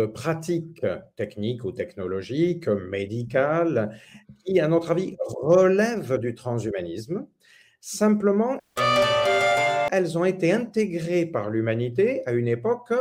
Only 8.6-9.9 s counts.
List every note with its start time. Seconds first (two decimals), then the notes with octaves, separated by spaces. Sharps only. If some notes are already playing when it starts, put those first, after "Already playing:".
8.77 B2 B3 D5
8.96 G3
9.02 A2 A3
9.25 G3 F5
9.41 G3
9.57 D3 D4